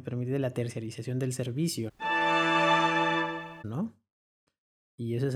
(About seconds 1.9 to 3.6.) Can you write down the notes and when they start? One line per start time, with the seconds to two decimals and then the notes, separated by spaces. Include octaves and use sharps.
2.02 E3 E4 D5 A5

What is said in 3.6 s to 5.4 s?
¿no? Y eso es